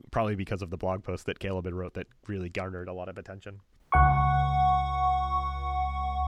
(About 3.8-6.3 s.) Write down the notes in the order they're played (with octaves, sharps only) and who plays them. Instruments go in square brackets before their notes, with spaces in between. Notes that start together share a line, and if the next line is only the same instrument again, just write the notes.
[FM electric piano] C#2 F#5 C#6